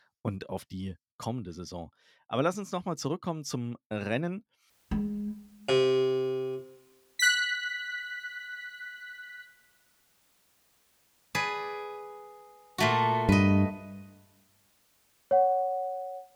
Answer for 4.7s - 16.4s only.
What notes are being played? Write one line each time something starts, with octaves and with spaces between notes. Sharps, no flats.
G#3
C3
F#6 B6
G#4 B4 D5
A#2 A3 F#4
G2 B4 D#5
C#5 F#5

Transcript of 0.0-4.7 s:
und auf die kommende Saison. Aber lass uns nochmal zurückkommen zum Rennen.